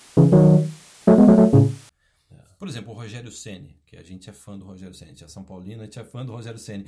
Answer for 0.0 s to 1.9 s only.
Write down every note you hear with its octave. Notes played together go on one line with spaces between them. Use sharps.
C#3 E3
D#3 F#3
F#3 A3
G#3 B3
F#3 A3
F#3 A3
A2 C#3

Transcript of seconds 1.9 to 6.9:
É. Por exemplo, o Rogério Ceni, que a gente é fã do Rogério Ceni, a gente é São Paulino, a gente é fã do Rogério Ceni.